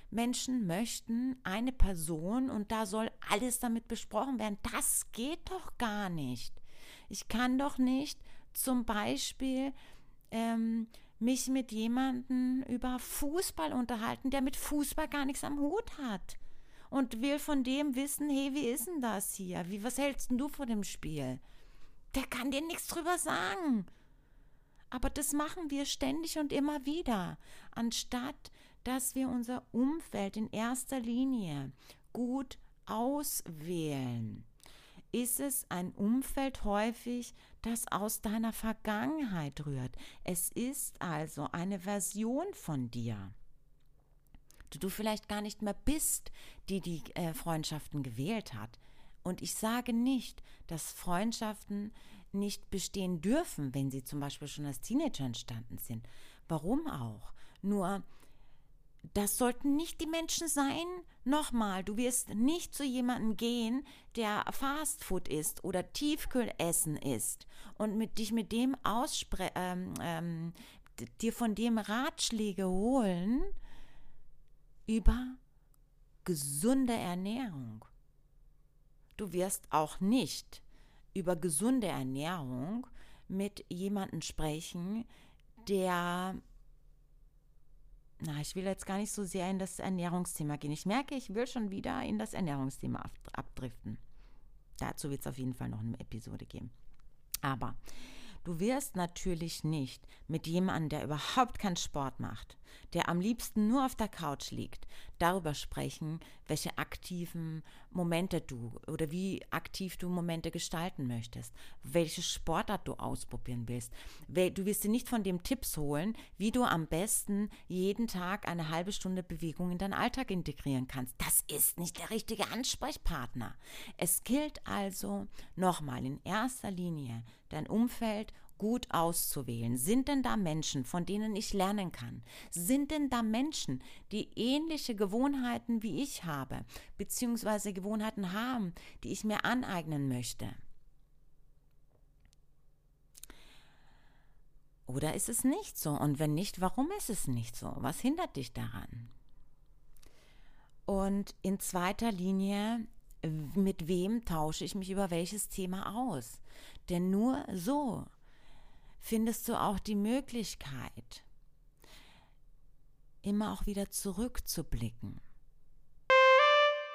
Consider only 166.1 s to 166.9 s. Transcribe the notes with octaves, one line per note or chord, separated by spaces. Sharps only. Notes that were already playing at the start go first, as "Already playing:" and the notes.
Already playing: C5
D5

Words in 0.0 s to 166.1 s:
Menschen möchten eine Person und da soll alles damit besprochen werden. Das geht doch gar nicht. Ich kann doch nicht zum Beispiel ähm, mich mit jemandem über Fußball unterhalten, der mit Fußball gar nichts am Hut hat. Und will von dem wissen, hey, wie ist denn das hier? Wie, was hältst du von dem Spiel? Der kann dir nichts drüber sagen. Aber das machen wir ständig und immer wieder, anstatt dass wir unser Umfeld in erster Linie gut auswählen ist es ein Umfeld häufig, das aus deiner Vergangenheit rührt. Es ist also eine Version von dir, die du vielleicht gar nicht mehr bist, die die äh, Freundschaften gewählt hat. Und ich sage nicht, dass Freundschaften nicht bestehen dürfen, wenn sie zum Beispiel schon als Teenager entstanden sind. Warum auch? Nur das sollten nicht die Menschen sein. Nochmal, du wirst nicht zu jemandem gehen, der Fastfood isst oder Tiefkühlessen isst und mit dich mit dem ausspre ähm, ähm, dir von dem Ratschläge holen über gesunde Ernährung. Du wirst auch nicht über gesunde Ernährung mit jemandem sprechen, der na, ich will jetzt gar nicht so sehr in das Ernährungsthema gehen. Ich merke, ich will schon wieder in das Ernährungsthema abdriften. Dazu wird es auf jeden Fall noch eine Episode geben. Aber Du wirst natürlich nicht mit jemandem, der überhaupt keinen Sport macht, der am liebsten nur auf der Couch liegt, darüber sprechen, welche aktiven Momente du oder wie aktiv du Momente gestalten möchtest, welche Sportart du ausprobieren willst. Du wirst dir nicht von dem Tipps holen, wie du am besten jeden Tag eine halbe Stunde Bewegung in deinen Alltag integrieren kannst. Das ist nicht der richtige Ansprechpartner. Es gilt also nochmal in erster Linie dein Umfeld gut auszuwählen. Sind denn da Menschen, von denen ich lernen kann? Sind denn da Menschen, die ähnliche Gewohnheiten wie ich habe, beziehungsweise Gewohnheiten haben, die ich mir aneignen möchte? Oder ist es nicht so? Und wenn nicht, warum ist es nicht so? Was hindert dich daran? Und in zweiter Linie mit wem tausche ich mich über welches Thema aus. Denn nur so findest du auch die Möglichkeit, immer auch wieder zurückzublicken.